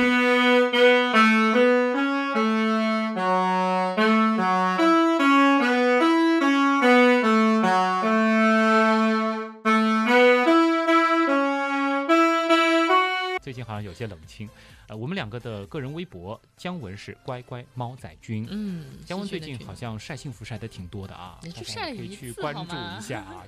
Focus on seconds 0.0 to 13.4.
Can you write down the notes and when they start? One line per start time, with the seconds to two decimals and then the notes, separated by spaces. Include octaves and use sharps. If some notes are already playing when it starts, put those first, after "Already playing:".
Already playing: B3
0.73 B3
1.14 A3
1.54 B3
1.94 C#4
2.35 A3
3.16 F#3
3.98 A3
4.38 F#3
4.78 E4
5.20 C#4
5.60 B3
6.00 E4
6.41 C#4
6.82 B3
7.23 A3
7.63 F#3
8.03 A3
9.66 A3
10.06 B3
10.46 E4
10.88 E4
11.28 C#4
12.09 E4
12.50 E4
12.90 F#4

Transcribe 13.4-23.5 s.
最近好像有些冷清，呃，我们两个的个人微博姜文是乖乖猫仔君，嗯，姜文最近好像晒幸福晒的挺多的啊，你去大家晒可以去关注一下啊。